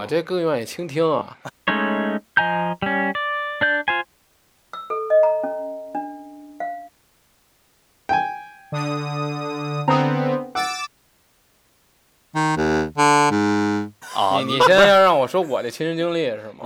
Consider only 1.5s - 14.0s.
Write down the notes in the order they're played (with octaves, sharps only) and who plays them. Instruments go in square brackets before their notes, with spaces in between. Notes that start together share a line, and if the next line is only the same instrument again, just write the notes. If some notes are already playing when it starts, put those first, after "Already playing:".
[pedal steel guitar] G#3 A3 C#4 D#4 C#5
F3 D#5 G#5 A#5 G6
G3 C#4
D5
D4 D5 G6
F4 C5 G#5
[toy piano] E6
A4
D#5
A#5
C#4
D4
F5
[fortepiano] G5 G#5
[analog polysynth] D3 D#6
[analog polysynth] D3 B3 C4 [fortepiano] A#5 D#6
[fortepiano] F#5 [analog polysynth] D6 E6 A6
[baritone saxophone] D#3
D#2
D3
G#2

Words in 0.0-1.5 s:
我这更愿意倾听啊。